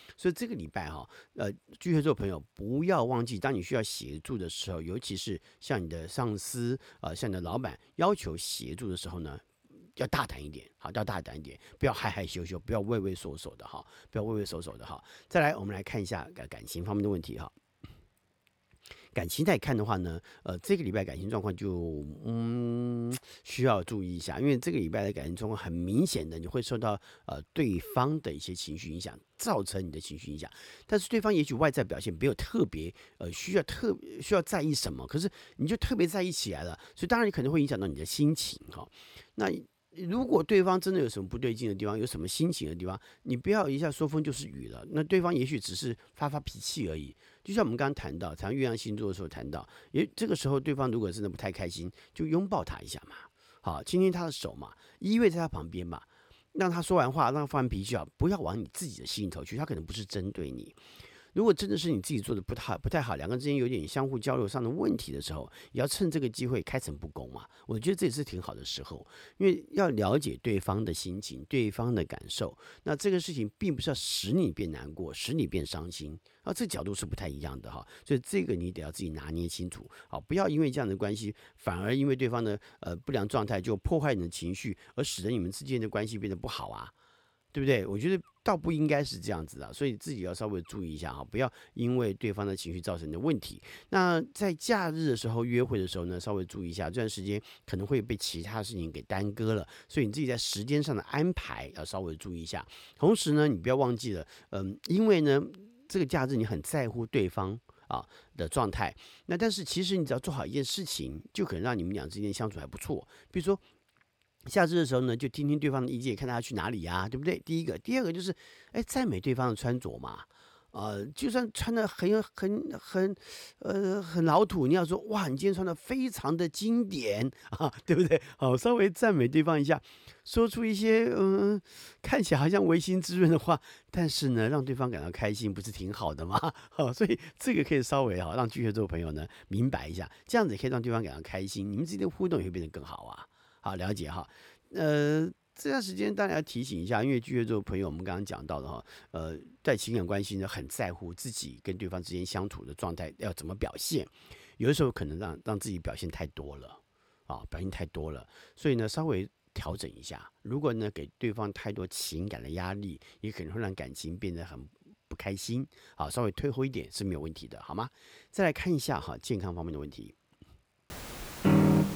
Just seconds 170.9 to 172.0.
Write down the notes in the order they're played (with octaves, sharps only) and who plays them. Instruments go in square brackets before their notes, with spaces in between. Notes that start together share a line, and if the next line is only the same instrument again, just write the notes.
[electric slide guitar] G2 D#3 G3 C#4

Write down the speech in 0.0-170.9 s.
所以这个礼拜哈，呃，巨蟹座朋友不要忘记，当你需要协助的时候，尤其是向你的上司、呃，向你的老板要求协助的时候呢，要大胆一点，好，要大胆一点，不要害害羞羞，不要畏畏缩缩的哈，不要畏畏缩缩的哈。再来，我们来看一下感感情方面的问题哈。感情来看的话呢，呃，这个礼拜感情状况就嗯需要注意一下，因为这个礼拜的感情状况很明显的，你会受到呃对方的一些情绪影响，造成你的情绪影响。但是对方也许外在表现没有特别呃需要特需要在意什么，可是你就特别在意起来了，所以当然你可能会影响到你的心情哈、那。如果对方真的有什么不对劲的地方，有什么心情的地方，你不要一下说风就是雨了。那对方也许只是发发脾气而已。就像我们刚刚谈到谈月亮星座的时候谈到，也这个时候对方如果真的不太开心，就拥抱他一下嘛，好，亲亲他的手嘛，依偎在他旁边嘛，让他说完话，让他发完脾气啊，不要往你自己的心里头去，他可能不是针对你。如果真的是你自己做的不太不太好，两个人之间有点相互交流上的问题的时候，也要趁这个机会开诚布公嘛。我觉得这也是挺好的时候，因为要了解对方的心情、对方的感受。那这个事情并不是要使你变难过、使你变伤心啊，这角度是不太一样的哈。所以这个你得要自己拿捏清楚，啊，不要因为这样的关系，反而因为对方的呃不良状态就破坏你的情绪，而使得你们之间的关系变得不好啊。对不对？我觉得倒不应该是这样子的，所以自己要稍微注意一下哈，不要因为对方的情绪造成的问题。那在假日的时候约会的时候呢，稍微注意一下，这段时间可能会被其他事情给耽搁了，所以你自己在时间上的安排要稍微注意一下。同时呢，你不要忘记了，嗯，因为呢，这个假日你很在乎对方啊的状态，那但是其实你只要做好一件事情，就可能让你们俩之间相处还不错，比如说。下次的时候呢，就听听对方的意见，看他要去哪里呀，对不对？第一个，第二个就是，哎，赞美对方的穿着嘛，呃，就算穿的很有很很，呃，很老土，你要说哇，你今天穿的非常的经典 啊，对不对？好，稍微赞美对方一下，说出一些嗯，看起来好像违心滋润的话，但是呢，让对方感到开心，不是挺好的吗？好，所以这个可以稍微哈，让巨蟹座朋友呢明白一下，这样子可以让对方感到开心，你们之间的互动也会变得更好啊。好，了解哈，呃，这段时间当然要提醒一下，因为巨蟹座朋友，我们刚刚讲到的哈，呃，在情感关系呢，很在乎自己跟对方之间相处的状态要怎么表现，有的时候可能让让自己表现太多了啊，表现太多了，所以呢，稍微调整一下。如果呢，给对方太多情感的压力，也可能会让感情变得很不开心。好，稍微退后一点是没有问题的，好吗？再来看一下哈，健康方面的问题。